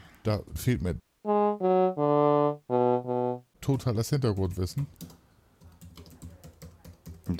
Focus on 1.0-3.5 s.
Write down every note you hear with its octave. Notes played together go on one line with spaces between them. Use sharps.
G#3
F#3
D3
B2
B2